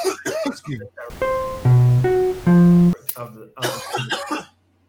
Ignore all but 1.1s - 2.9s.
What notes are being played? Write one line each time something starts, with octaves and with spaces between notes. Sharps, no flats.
C5
B2
F#4
F3